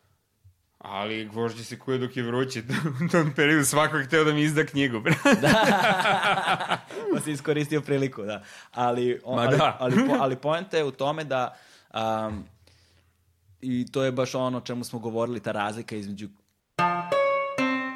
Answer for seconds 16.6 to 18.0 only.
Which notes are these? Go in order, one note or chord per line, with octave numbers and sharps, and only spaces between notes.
F3
C#5
C4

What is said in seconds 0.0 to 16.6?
ali gvožđe se kuje dok je vruće. U tom periodu svako je hteo da mi izda knjigu. da, pa si iskoristio priliku, da. Ali, on, ali, da. ali, ali, ali poenta je u tome da um, i to je baš ono čemu smo govorili, ta razlika između